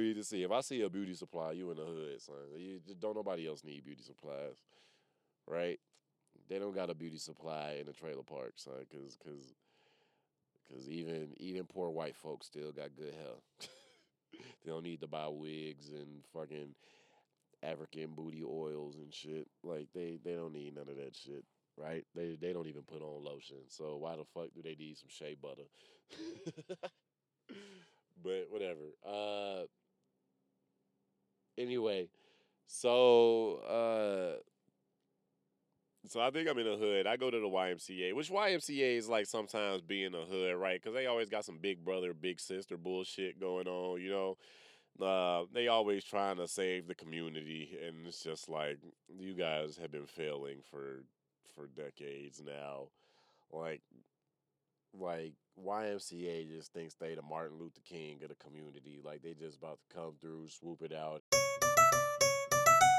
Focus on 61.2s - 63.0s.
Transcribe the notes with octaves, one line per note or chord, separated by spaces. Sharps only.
C#5
D5
E5
D5
C#5
D5
E5
F#5